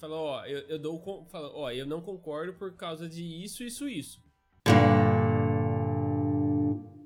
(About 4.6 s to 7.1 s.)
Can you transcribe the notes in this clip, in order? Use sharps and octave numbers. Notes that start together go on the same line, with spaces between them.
G2 A#2 D3